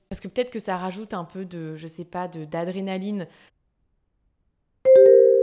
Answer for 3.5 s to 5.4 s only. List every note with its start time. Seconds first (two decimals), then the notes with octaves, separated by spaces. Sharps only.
4.85 C5
4.96 G4
5.06 A#4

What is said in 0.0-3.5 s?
Parce que peut-être que ça rajoute un peu de, je sais pas, d'adrénaline